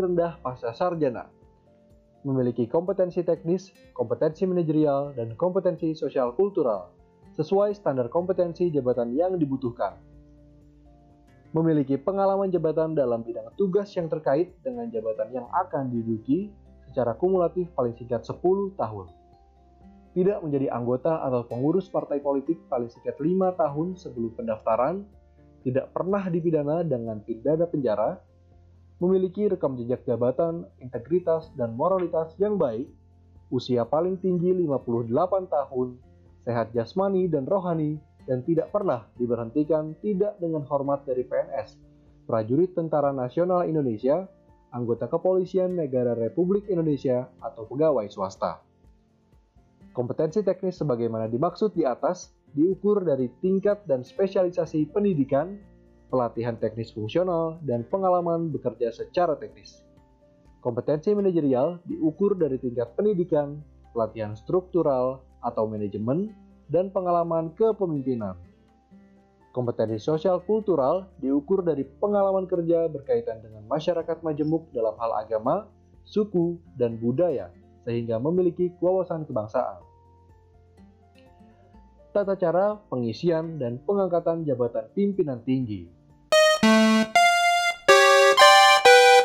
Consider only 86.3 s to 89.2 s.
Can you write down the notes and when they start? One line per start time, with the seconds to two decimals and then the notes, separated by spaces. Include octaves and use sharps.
86.32 D#5
86.63 A3
87.15 F5
87.89 G4 C#5
88.37 D5 G5 C6
88.85 B4 G5